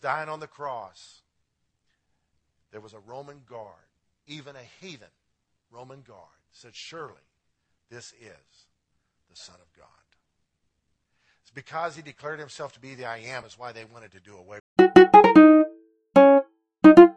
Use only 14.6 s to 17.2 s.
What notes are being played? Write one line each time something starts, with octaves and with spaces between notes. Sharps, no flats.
F#4
F#4
G#4
A#4
D#4
C#4
D#4
F4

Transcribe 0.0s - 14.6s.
dying on the cross, there was a Roman guard, even a heathen Roman guard, said, Surely this is the Son of God. It's because he declared himself to be the I am is why they wanted to do away